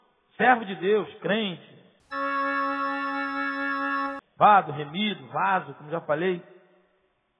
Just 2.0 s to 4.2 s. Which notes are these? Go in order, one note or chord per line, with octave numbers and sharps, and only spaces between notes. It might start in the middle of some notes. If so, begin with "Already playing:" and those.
C#4 C#5 E6 A6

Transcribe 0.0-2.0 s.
servo de Deus, crente,